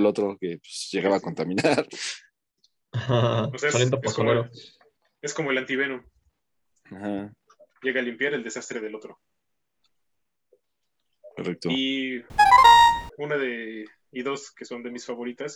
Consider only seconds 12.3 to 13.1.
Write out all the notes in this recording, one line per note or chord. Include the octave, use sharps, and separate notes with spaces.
G#5
G5
B5
C6
A#5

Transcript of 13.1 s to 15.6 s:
una de y dos que son de mis favoritas,